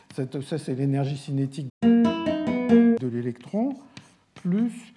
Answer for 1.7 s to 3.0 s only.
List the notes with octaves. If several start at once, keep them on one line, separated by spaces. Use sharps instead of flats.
A#3
E4
D#4
B3
A#3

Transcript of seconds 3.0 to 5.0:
de l'électron, plus